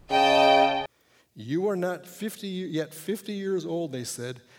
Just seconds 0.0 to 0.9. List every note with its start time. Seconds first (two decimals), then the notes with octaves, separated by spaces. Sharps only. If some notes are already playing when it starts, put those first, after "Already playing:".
0.11 C#3 D#5 G5 A5